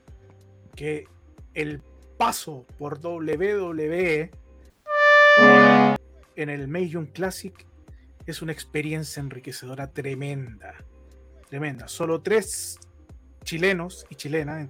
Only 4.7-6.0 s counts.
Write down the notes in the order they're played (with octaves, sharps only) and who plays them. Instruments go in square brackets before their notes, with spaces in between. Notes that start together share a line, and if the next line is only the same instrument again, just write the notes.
[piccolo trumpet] D5
[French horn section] C#3 G#3 B3